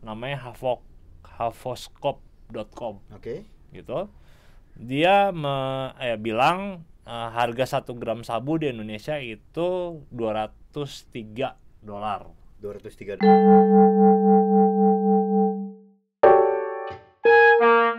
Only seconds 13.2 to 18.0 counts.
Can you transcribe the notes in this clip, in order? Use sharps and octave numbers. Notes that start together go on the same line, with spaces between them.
G3 A4 G5
F#4 G4 A4 C#5 D5 G5
A#4 G#5
A#3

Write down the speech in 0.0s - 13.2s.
Namanya havok havoscope.com Oke. gitu. Dia me, eh, bilang eh, harga 1 gram sabu di Indonesia itu 203 dolar 203